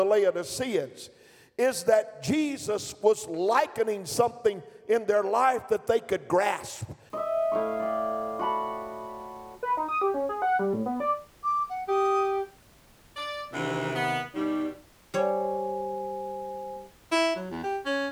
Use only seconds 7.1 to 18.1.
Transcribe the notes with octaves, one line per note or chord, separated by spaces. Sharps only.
D#5 E5
A2 F5 C#6
D5 G5
F#4 F#5 A5 B5
B4
D#4
D#6
G4
C#4
G#4
F#5
G3
A2
B3
D5
D6
F#5
G4 D#6
D5
D2 C3 D#3 E3
B3
B2 G3 D#4 D5
G3 C5 C#5 G#5
E4
F#3
E2
G4
C#4